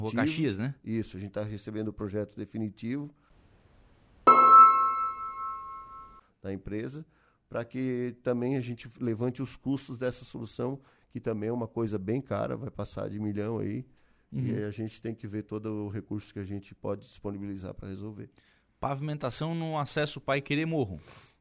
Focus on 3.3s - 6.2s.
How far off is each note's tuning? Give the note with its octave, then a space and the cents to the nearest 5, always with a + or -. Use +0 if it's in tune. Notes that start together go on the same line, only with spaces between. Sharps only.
C#6 -45 E6 +0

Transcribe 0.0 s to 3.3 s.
Rua Caxias, né? Isso, a gente está recebendo o projeto definitivo